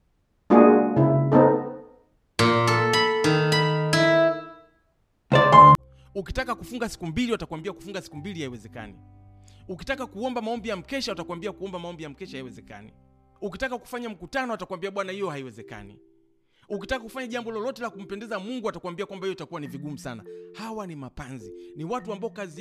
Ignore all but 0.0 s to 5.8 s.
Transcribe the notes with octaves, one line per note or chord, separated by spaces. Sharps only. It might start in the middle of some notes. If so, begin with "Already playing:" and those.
G#3 A#3 D4 F4 F#4 G#4
C#3 E4
B3 C4 D#4 A4
A#2
A4
B5
D#3
B5
E4
C#2 C5 D5
D2 C6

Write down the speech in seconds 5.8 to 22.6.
Ukitaka kufunga siku mbili watakwambia kufunga siku mbili haiwezekani ukitaka kuomba maombi ya mkesha watakwambia kuomba maombi ya mkesha haiwezekani. Ukitaka kufanya mkutano watakwambia bwana hiyo haiwezekani. Ukitaka kufanya jambo lolote la kumpendeza mungu atakwambia kwamba hiyo itakuwa ni vigumu sana. Hawa ni mapanzi. Ni watu ambao kazi